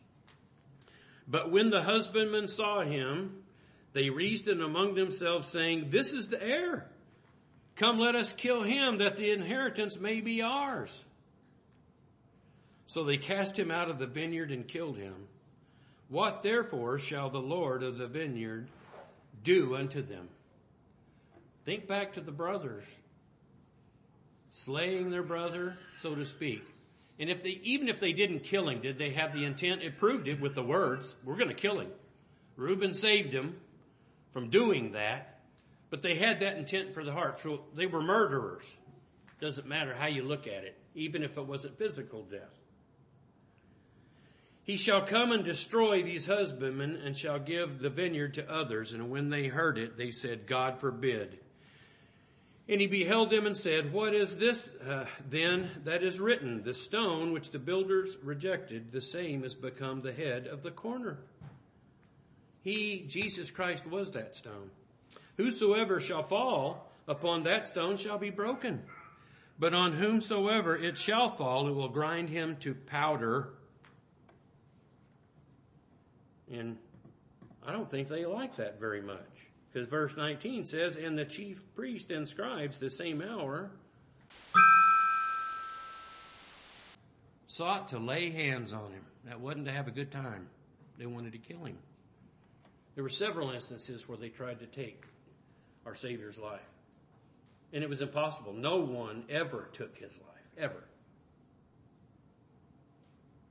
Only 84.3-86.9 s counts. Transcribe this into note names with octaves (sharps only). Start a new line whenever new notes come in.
D#6 E6 G6 D7 D#7